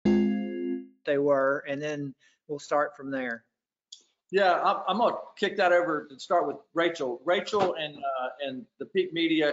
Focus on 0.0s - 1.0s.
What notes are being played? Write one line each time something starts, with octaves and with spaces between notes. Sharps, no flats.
G#3 C4 F4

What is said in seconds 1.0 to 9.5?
they were? And then we'll start from there. Yeah, I'm, I'm gonna kick that over to start with Rachel. Rachel and uh, and the Peake Media